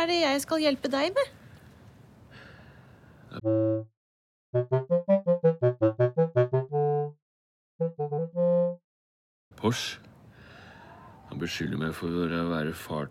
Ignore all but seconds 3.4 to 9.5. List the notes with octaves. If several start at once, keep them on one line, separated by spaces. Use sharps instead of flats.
A2
B2
C3
F3
G3
F3
E3
B2
A2
B2
E3
B2
C3
D3
E3
D3
D3
E3
F3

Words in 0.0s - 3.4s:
er det jeg skal hjelpe deg med? Det